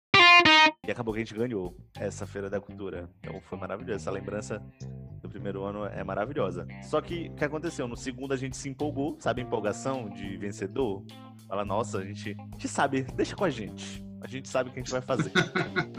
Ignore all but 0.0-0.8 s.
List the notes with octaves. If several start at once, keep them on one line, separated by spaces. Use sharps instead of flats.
G4
F4
D#4